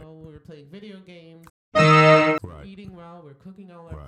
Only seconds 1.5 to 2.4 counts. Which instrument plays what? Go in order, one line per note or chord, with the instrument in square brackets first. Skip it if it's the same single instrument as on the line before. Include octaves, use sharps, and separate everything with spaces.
[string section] D#3 [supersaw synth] D#5 E6